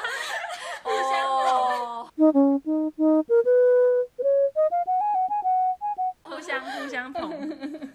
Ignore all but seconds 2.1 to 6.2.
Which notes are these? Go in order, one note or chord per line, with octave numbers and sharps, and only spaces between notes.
D#4
C#4
D#4
D#4
A#4
B4
B4
C#5
D#5
F5
F#5
G#5
F#5
G#5
F#5
G#5
F#5